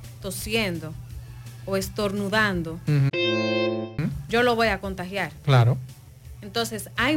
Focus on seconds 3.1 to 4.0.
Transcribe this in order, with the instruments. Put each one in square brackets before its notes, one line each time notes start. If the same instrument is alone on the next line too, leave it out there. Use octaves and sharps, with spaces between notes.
[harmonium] A2 [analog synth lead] F4 [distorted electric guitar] C5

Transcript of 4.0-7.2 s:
yo lo voy a contagiar. Claro. Entonces, hay